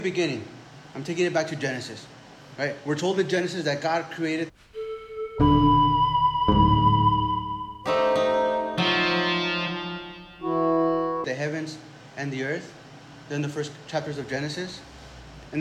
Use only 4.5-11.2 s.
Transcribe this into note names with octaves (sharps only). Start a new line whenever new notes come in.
A4
D#1 D3 B5
D1 G#2
A3 D#4 G4 C5
D#4
F3 F#3 F4
E3 E4 F#4